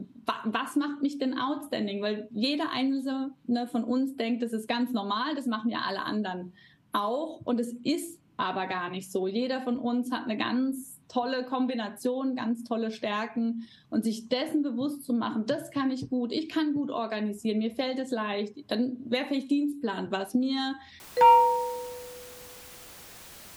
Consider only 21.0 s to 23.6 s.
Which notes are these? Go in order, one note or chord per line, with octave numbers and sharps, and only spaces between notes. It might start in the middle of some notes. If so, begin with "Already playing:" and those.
B4 A#5